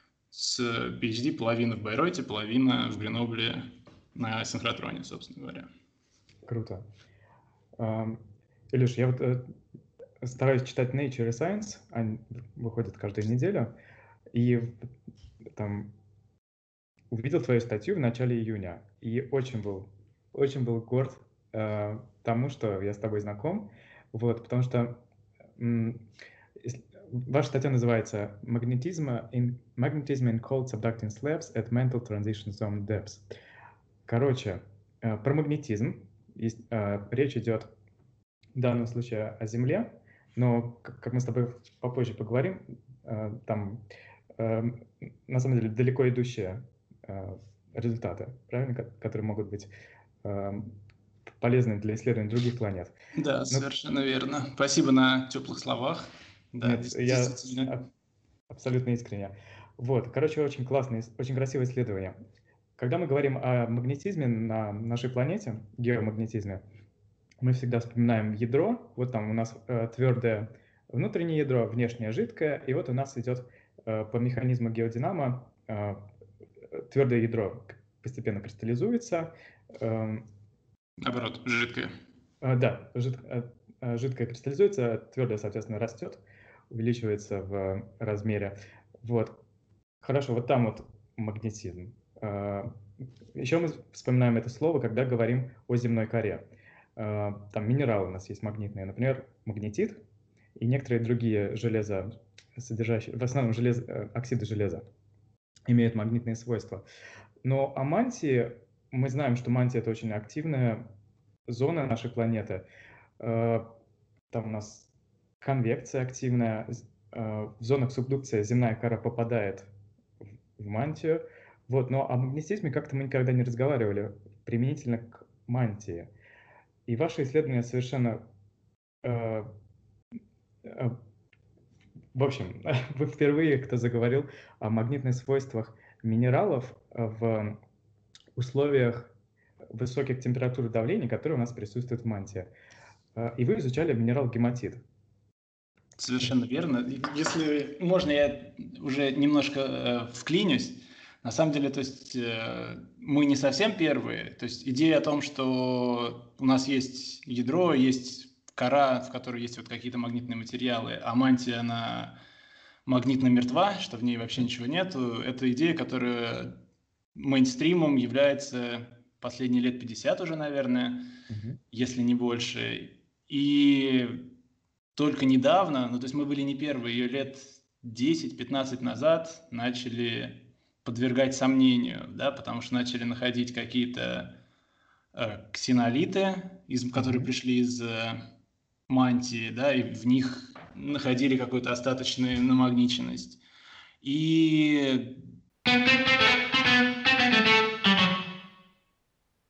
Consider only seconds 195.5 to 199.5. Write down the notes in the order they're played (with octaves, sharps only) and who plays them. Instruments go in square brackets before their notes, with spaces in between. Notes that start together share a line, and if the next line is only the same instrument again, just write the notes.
[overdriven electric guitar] B3
C4
C4
A3
B3
C4
B3
C4
B3
A3
A3
G3
F#3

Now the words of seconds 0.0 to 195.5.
с PhD половина в Байройте, половина в Гренобле на синхротроне, собственно говоря. Круто. Илюш, я вот э, стараюсь читать Nature и Science, они выходят каждую неделю, и там увидел твою статью в начале июня и очень был, очень был горд э, тому, что я с тобой знаком, вот, потому что ваша статья называется «Magnetism in, Magnetism in Cold Subducting Slabs at Mental Transition Zone Depths». Короче, э, про магнетизм. Есть, э, речь идет в данном случае о Земле, но, как мы с тобой попозже поговорим, э, там на самом деле далеко идущие результаты, правильно, которые могут быть полезны для исследования других планет. Да, Но... совершенно верно. Спасибо на теплых словах. Да, Нет, я абсолютно искренне. Вот, короче, очень классное, очень красивое исследование. Когда мы говорим о магнетизме на нашей планете, геомагнетизме, мы всегда вспоминаем ядро. Вот там у нас э, твердое внутреннее ядро, внешнее жидкое, и вот у нас идет э, по механизму геодинама э, твердое ядро постепенно кристаллизуется. Э, Наоборот, жидкое. Э, да, жид, э, э, жидкое кристаллизуется, твердое, соответственно, растет, увеличивается в размере. Вот. Хорошо, вот там вот магнетизм. Э, Еще мы вспоминаем это слово, когда говорим о земной коре. Э, там минералы у нас есть магнитные, например, магнетит и некоторые другие железа, содержащие, в основном желез, э, оксиды железа, имеют магнитные свойства. Но о мантии мы знаем, что мантия— это очень активная зона нашей планеты. Там у нас конвекция активная, в зонах субдукции земная кора попадает в мантию, вот, но о магнетизме как-то мы никогда не разговаривали применительно к мантии. И ваше исследование совершенно... Э, э, в общем, вы впервые, кто заговорил о магнитных свойствах минералов в условиях высоких температур и давлений, которые у нас присутствуют в мантии. Э, и вы изучали минерал гематит. Совершенно верно. Если можно, я уже немножко э, вклинюсь. На самом деле, то есть э, мы не совсем первые. То есть идея о том, что у нас есть ядро, есть кора, в которой есть вот какие-то магнитные материалы, а мантия, она магнитно мертва, что в ней вообще ничего нет, это идея, которая мейнстримом является последние лет 50 уже, наверное, угу. если не больше. И только недавно, ну то есть мы были не первые, ее лет 10-15 назад начали подвергать сомнению, да, потому что начали находить какие-то э, ксенолиты, из, которые пришли из э, мантии, да, и в них находили какую-то остаточную намагниченность. И